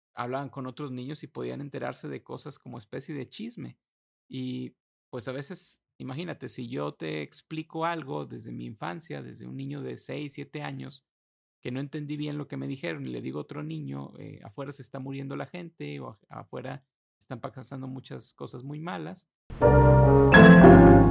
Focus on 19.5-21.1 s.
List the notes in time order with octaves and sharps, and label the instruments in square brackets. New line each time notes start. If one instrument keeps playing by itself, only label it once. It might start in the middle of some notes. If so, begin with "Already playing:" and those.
[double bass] C2 [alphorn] D3 [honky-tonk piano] A#4 D5
[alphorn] C#3
[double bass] E3 F3 [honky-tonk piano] A3 G#6 E7 [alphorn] C4
[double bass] G#1 [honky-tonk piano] C3 F4 [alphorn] C#4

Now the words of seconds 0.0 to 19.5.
hablaban con otros niños y podían enterarse de cosas como especie de chisme. Y pues a veces, imagínate, si yo te explico algo desde mi infancia, desde un niño de 6, 7 años, que no entendí bien lo que me dijeron y le digo a otro niño, eh, afuera se está muriendo la gente o afuera están pasando muchas cosas muy malas,